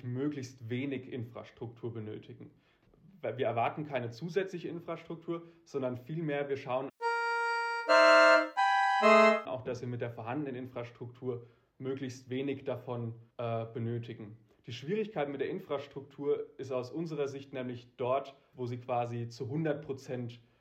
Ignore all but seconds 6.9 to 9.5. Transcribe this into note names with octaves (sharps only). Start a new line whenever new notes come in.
A#4
D#4 C5 D5 E5 F6
G5 G#5 B5
A3 G#4 D#5 C6 D#6 E6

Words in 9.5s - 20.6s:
auch, dass wir mit der vorhandenen Infrastruktur möglichst wenig davon äh, benötigen. Die Schwierigkeit mit der Infrastruktur ist aus unserer Sicht nämlich dort, wo sie quasi zu 100 Prozent